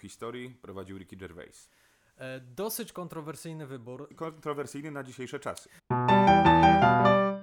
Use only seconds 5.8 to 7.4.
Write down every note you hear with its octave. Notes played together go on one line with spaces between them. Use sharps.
B2
G3 A5
E2 G5
E2 A5
G3 G5
B2 F5
G3
D5